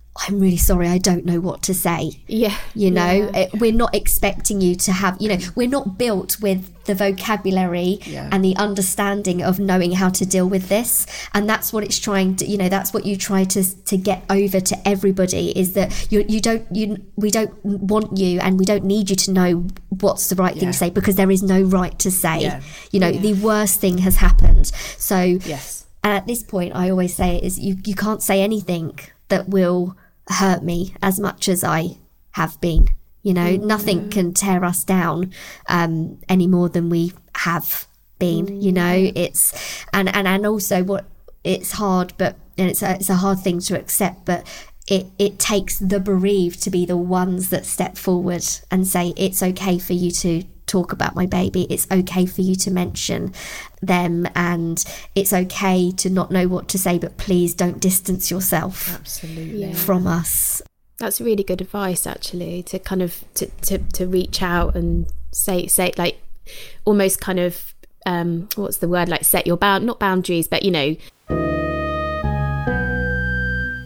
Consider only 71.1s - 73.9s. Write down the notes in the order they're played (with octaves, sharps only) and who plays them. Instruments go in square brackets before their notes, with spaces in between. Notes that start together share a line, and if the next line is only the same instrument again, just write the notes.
[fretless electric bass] D2 E3 [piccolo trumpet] D#5
[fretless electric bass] C#2 [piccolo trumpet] G#5
[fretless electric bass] B1 B3 [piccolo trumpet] G6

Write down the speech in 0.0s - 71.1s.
I'm really sorry, I don't know what to say. Yeah. You know, yeah. it, we're not expecting you to have, you know, we're not built with the vocabulary Yeah. and the understanding of knowing how to deal with this. And that's what it's trying to, you know, that's what you try to to get over to everybody is that you you don't you we don't want you and we don't need you to know what's the right thing to say because there is no right to say. Yeah. You know, the worst thing has happened. So Yes. and at this point, I always say is you, you can't say anything that will hurt me as much as I have been. You know, mm. nothing mm. can tear us down um, any more than we have been. Mm. You know, it's and and and also what it's hard, but and it's a, it's a hard thing to accept, but. It, it takes the bereaved to be the ones that step forward and say it's okay for you to talk about my baby. It's okay for you to mention them, and it's okay to not know what to say, but please don't distance yourself Absolutely. From us. That's really good advice, actually, to kind of to, to, to reach out and say say like almost kind of um what's the word like set your bound not boundaries but you know